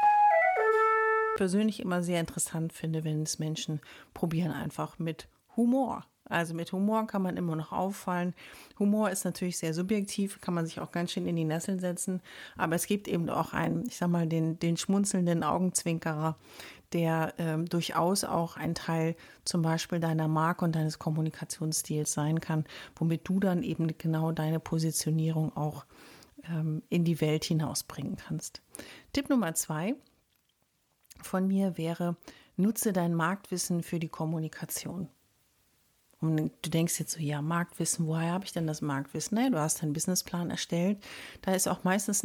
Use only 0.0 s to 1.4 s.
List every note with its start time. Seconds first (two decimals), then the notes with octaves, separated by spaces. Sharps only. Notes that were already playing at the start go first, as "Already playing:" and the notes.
Already playing: G#5
0.31 E5
0.42 F#5
0.57 A4
0.72 A4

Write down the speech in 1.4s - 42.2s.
persönlich immer sehr interessant finde, wenn es Menschen probieren, einfach mit Humor. Also mit Humor kann man immer noch auffallen. Humor ist natürlich sehr subjektiv, kann man sich auch ganz schön in die Nesseln setzen. Aber es gibt eben auch einen, ich sag mal, den, den schmunzelnden Augenzwinkerer, der ähm, durchaus auch ein Teil zum Beispiel deiner Marke und deines Kommunikationsstils sein kann, womit du dann eben genau deine Positionierung auch ähm, in die Welt hinausbringen kannst. Tipp Nummer zwei von mir wäre, nutze dein Marktwissen für die Kommunikation. Und du denkst jetzt so, ja, Marktwissen, woher habe ich denn das Marktwissen? Naja, du hast einen Businessplan erstellt. Da ist auch meistens